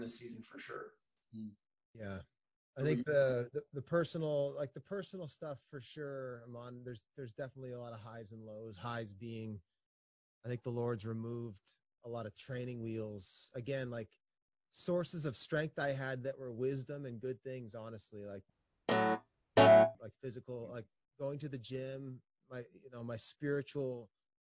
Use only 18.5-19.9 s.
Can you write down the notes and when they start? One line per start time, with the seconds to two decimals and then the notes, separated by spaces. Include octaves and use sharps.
18.89 A2 F#3
19.57 A2 F#3 A3 C#4